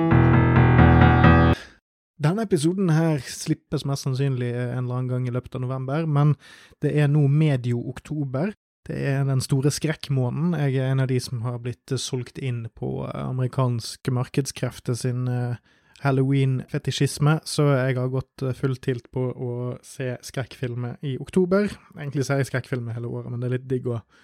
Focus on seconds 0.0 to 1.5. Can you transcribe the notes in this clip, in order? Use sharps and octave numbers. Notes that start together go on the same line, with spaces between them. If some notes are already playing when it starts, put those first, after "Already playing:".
Already playing: E3
E1
E1
E1
E2
E2
E2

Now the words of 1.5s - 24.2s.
Denne episoden her slippes mest sannsynlig en eller annen gang i løpet av november, men det er nå medio oktober. Det er den store skrekkmåneden. Jeg er en av de som har blitt solgt inn på amerikanske markedskrefter sin uh, halloween-fetisjisme, så jeg har gått eh, full tilt på å se skrekkfilmer i oktober. Egentlig ser jeg skrekkfilmer hele året, men det er litt digg å